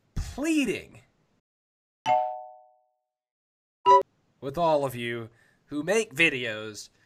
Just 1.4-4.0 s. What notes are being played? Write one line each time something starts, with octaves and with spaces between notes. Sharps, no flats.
D#5 F#5 A5
G4 C#5 B5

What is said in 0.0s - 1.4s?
pleading